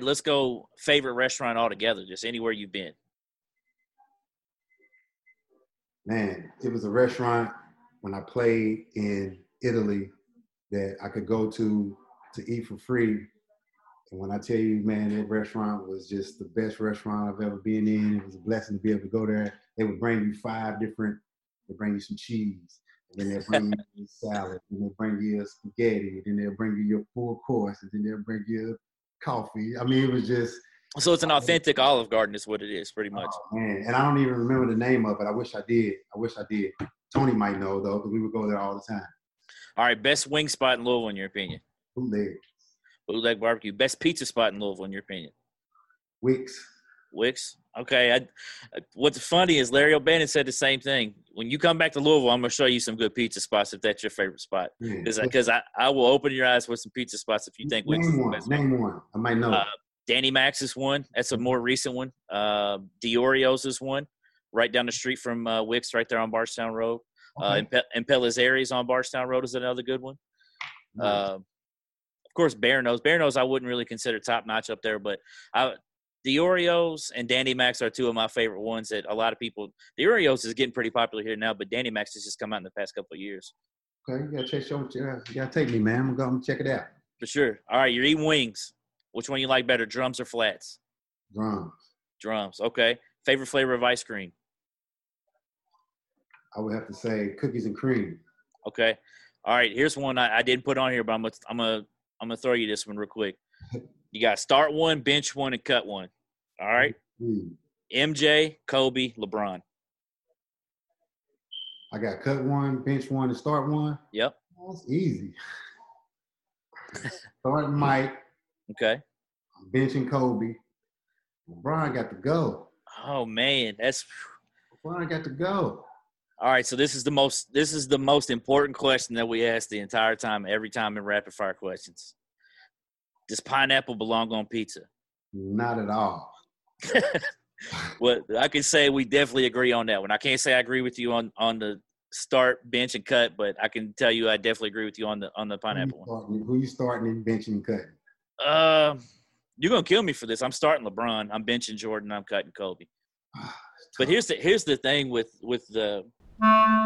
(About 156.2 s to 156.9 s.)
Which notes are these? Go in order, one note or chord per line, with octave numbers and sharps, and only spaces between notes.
A3